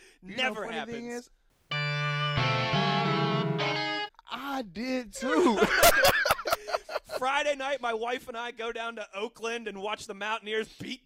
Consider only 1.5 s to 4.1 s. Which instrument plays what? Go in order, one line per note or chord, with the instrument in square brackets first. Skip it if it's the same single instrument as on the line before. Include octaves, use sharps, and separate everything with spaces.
[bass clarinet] D3 [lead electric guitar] D5
[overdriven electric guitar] F2 C4 [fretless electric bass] B2 [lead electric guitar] A3
[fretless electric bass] D3 F#3 G3 [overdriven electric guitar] F5 G#5
[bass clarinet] C#3 [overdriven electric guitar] E3
[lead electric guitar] D3 E3 [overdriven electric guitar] D#4
[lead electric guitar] G#4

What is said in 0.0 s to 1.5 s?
You know, never funny happens. Thing is,